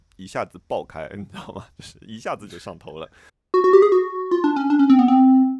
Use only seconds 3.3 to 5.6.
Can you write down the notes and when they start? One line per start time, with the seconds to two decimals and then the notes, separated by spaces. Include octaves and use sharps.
3.54 F#4
3.64 F#4
3.73 G4
3.82 G#4
3.92 F#4
4.31 F4
4.44 D4
4.56 C#4
4.70 D4
4.79 C#4
4.90 C4
4.99 B3
5.08 C4